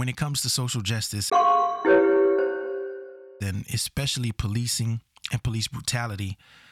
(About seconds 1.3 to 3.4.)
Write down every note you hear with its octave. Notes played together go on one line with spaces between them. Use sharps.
G#4 F5 C6 C#6
E4 G4 B4 C#5
C5